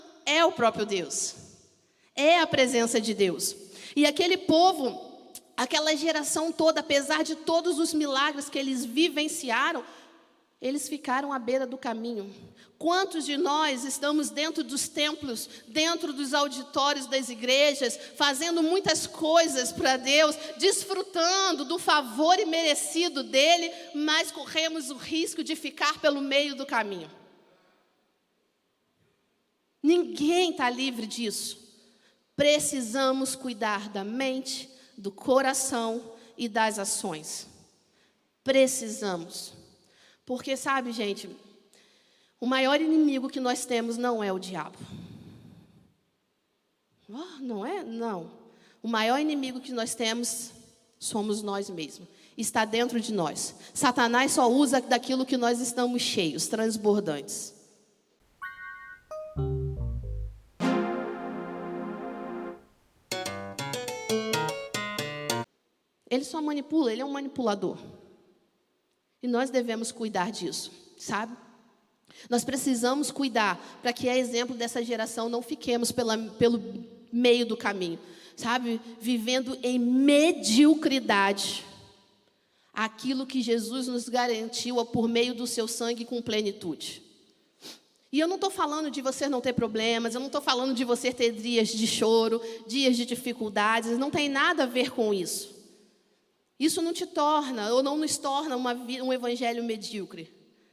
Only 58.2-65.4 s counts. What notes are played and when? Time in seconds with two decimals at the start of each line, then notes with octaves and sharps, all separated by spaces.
58.42 C#6 F#6 G6 A#6 C7
59.11 D#5 D#6
59.36 D2 C#3 G4
59.77 B1 A#2
60.03 G#1
60.60 F3 G#3 A#3 C4 F4
63.12 F#3
63.26 G2
63.59 C#3
63.73 B3
63.88 A4
64.09 A3
64.33 D#3
64.49 C#5
64.74 G#3
64.98 D3
65.30 A#2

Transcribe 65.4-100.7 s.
Ele só manipula, ele é um manipulador. E nós devemos cuidar disso, sabe? Nós precisamos cuidar para que, a exemplo dessa geração, não fiquemos pela, pelo meio do caminho, sabe? Vivendo em mediocridade aquilo que Jesus nos garantiu por meio do seu sangue com plenitude. E eu não estou falando de você não ter problemas, eu não estou falando de você ter dias de choro, dias de dificuldades, não tem nada a ver com isso. Isso não te torna, ou não nos torna uma, um evangelho medíocre.